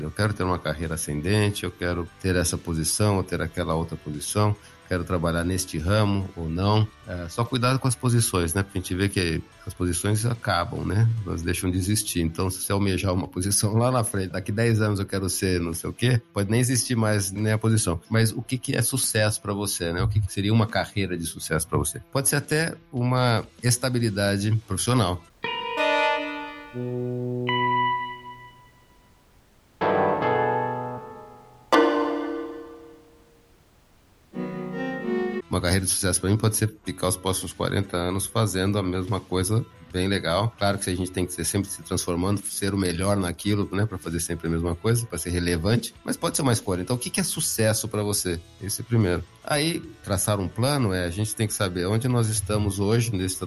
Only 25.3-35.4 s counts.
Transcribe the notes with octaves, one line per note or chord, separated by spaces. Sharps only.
A#4 B4 A#5
D4 D#5
B2
B5
G2 D#3 F#3 E4 A4
B2 G#4 A4
D4 E4 F4 A#4 D5
D#3 F#3 B3
C4 A#4
G#3 A#3 F#4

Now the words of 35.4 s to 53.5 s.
Uma carreira de sucesso para mim pode ser ficar os próximos 40 anos fazendo a mesma coisa bem legal. Claro que a gente tem que ser sempre se transformando, ser o melhor naquilo, né, para fazer sempre a mesma coisa, para ser relevante, mas pode ser uma escolha. Então, o que, que é sucesso para você? Esse é primeiro. Aí, traçar um plano é a gente tem que saber onde nós estamos hoje nessa